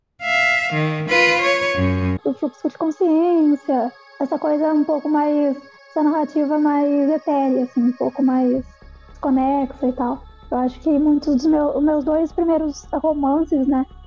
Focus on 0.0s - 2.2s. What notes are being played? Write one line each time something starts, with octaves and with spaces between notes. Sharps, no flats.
E5 F5
D#3
F4 B4
C#5
F#2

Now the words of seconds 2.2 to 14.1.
do fluxo de consciência, essa coisa um pouco mais, essa narrativa mais etérea, assim, um pouco mais desconexa e tal. Eu acho que muitos dos meus, meus dois primeiros romances, né,